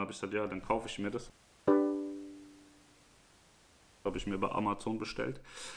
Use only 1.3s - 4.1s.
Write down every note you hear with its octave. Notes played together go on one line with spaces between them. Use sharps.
D4 G4 B4 D5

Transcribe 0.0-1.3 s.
habe ich gesagt, ja, dann kaufe ich mir das.